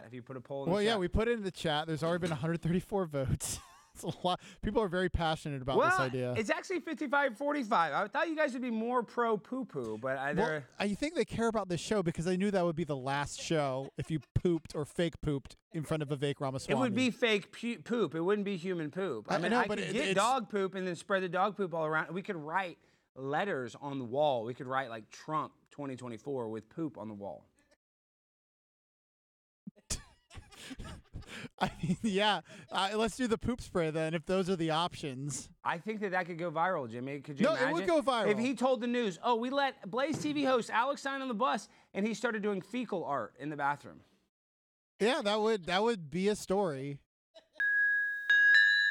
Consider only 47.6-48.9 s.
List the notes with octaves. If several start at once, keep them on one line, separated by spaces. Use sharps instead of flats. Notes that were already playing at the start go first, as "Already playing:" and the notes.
Already playing: G#6
G#6
A6